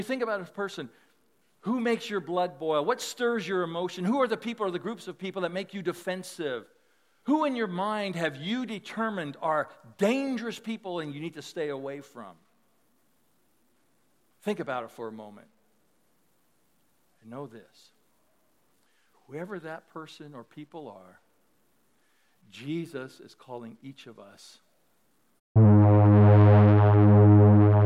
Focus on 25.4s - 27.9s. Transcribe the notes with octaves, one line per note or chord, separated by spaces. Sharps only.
A2
G#2